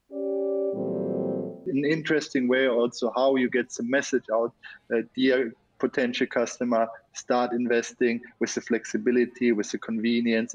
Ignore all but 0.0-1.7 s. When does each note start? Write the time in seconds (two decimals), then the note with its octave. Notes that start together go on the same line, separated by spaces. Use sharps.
0.12 C#4 G4 D5
0.74 A#2 E3 F#3 G3 A3 C4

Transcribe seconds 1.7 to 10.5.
an interesting way also how you get the message out, uh, dear potential customer, start investing with the flexibility, with the convenience,